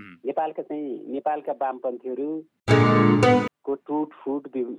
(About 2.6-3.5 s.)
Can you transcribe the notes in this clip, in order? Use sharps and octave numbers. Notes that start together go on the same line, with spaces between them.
A#2 D3 G#3
B3